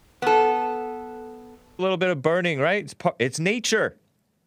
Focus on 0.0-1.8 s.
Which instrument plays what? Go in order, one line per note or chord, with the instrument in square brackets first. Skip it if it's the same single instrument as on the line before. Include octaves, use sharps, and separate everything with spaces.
[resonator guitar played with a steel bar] B3 A4